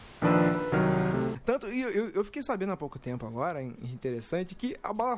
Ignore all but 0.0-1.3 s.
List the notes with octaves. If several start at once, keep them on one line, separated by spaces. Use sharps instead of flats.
A#1 D#3 F3 D4 B4 E6
B4
C2 D#3 F#3 F6
C3 A3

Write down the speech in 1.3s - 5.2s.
Tanto, e eu, eu, fiquei sabendo há pouco tempo agora, in- interessante, que a bala